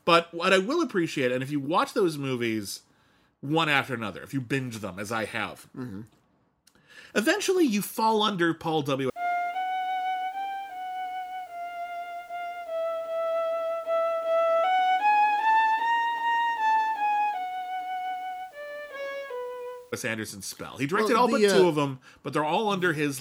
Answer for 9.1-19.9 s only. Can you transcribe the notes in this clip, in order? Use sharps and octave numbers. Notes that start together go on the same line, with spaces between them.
F5
F#5
G5
F#5
F5
F5
E5
E5
E5
E5
F#5
G#5
A5
A#5
A#5
A5
G#5
F#5
D5
C#5
B4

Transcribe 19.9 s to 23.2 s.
S. Anderson's spell. He directed Well, all but the, uh, two of them, but they're all under his